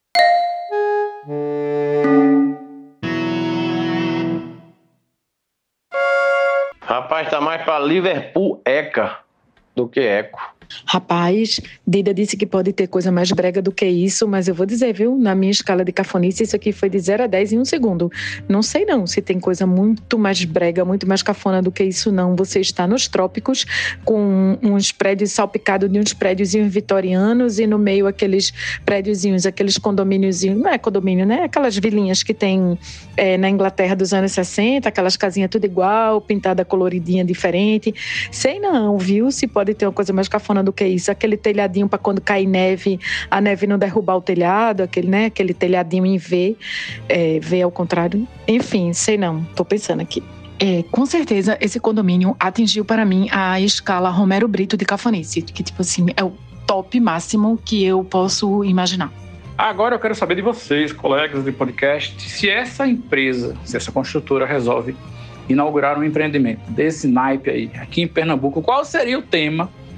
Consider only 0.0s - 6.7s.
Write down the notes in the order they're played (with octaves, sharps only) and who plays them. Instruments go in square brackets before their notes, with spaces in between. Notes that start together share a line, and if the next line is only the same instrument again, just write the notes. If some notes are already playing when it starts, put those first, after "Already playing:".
[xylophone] D#5 F5
[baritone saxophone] G#4
D3
[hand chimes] C#4
[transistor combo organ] B2 E3 E4 [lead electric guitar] F#3
[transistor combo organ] C#5 [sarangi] F5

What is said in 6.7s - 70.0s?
Rapaz, tá mais para Liverpool Eca do que Eco. Rapaz, Dida disse que pode ter coisa mais brega do que isso, mas eu vou dizer, viu? Na minha escala de cafonice, isso aqui foi de 0 a 10 em um segundo. Não sei não se tem coisa muito mais brega, muito mais cafona do que isso, não. Você está nos trópicos, com uns prédios salpicados de uns prédios vitorianos e no meio aqueles prédiozinhos, aqueles condomíniozinhos, não é condomínio, né? Aquelas vilinhas que tem é, na Inglaterra dos anos 60, aquelas casinhas tudo igual, pintada coloridinha diferente. Sei não, viu? Se pode ter uma coisa mais cafona do que isso, aquele telhadinho para quando cai neve, a neve não derrubar o telhado, aquele, né, aquele telhadinho em V, é, V ao contrário. Enfim, sei não, tô pensando aqui. É, com certeza, esse condomínio atingiu para mim a escala Romero Brito de Cafonice, que, tipo assim, é o top máximo que eu posso imaginar. Agora eu quero saber de vocês, colegas de podcast, se essa empresa, se essa construtora resolve inaugurar um empreendimento desse naipe aí, aqui em Pernambuco, qual seria o tema